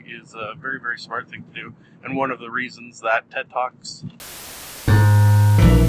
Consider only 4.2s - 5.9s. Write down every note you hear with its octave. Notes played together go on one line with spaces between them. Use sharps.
G#2
A#1 E3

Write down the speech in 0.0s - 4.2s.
is a very, very smart thing to do, and one of the reasons that TED Talks